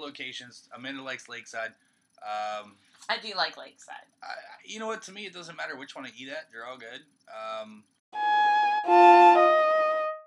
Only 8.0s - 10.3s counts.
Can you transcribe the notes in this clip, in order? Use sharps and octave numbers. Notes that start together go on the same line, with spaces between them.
G#5
F4 A5
D#5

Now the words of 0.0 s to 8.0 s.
locations. Amanda likes Lakeside. Um, I do like Lakeside. I, I- you know what? To me, it doesn't matter which one I eat at. They're all good. Um,